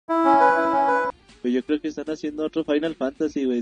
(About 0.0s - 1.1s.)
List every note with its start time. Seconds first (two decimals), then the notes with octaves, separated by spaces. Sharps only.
0.09 E4
0.25 C#4
0.40 B4
0.56 E4
0.72 C#4
0.87 B4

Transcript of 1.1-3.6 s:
Pero yo creo que están haciendo otro Final Fantasy, güey.